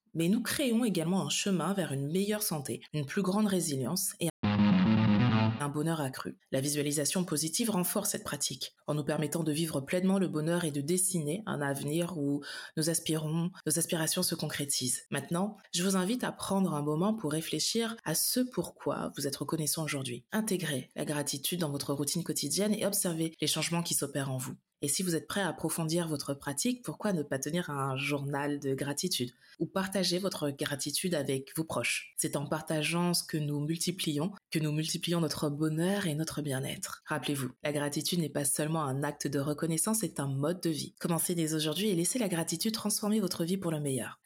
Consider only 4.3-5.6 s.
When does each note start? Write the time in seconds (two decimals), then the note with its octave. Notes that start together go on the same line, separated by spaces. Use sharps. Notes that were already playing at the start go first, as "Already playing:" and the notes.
4.44 G#2
4.59 G#2
4.72 F#2
4.86 A2
4.97 A2
5.07 G#2
5.18 B2
5.29 A2